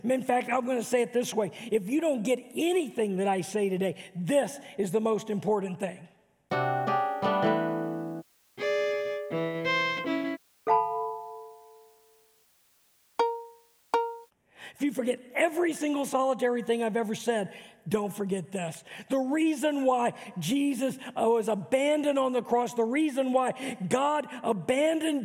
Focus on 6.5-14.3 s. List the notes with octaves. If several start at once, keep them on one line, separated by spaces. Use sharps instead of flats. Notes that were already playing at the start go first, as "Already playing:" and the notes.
C3 C4 D4 F#4
C#4 D4 G4 G#4
G3 A3 B3 D4
E3 A3 B4
G#4 D5
E3
C5
C#4 E4
A4 F5 A5 B5
A#4
A#4